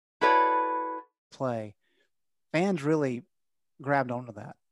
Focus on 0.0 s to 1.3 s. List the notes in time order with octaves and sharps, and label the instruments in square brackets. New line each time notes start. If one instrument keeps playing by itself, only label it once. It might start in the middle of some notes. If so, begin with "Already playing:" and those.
[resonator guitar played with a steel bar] E4 F#4 A4 B4 C#5 D5